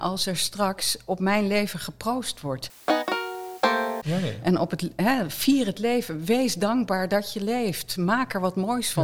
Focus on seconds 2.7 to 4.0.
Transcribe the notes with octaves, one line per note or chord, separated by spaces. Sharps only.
B3 D#4 F#5 G#5
F#4 A#4
A3 A#3 G4 A4 C5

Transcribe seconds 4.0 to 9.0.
Ja, ja. En op het, hè, vier het leven. Wees dankbaar dat je leeft. Maak er wat moois van.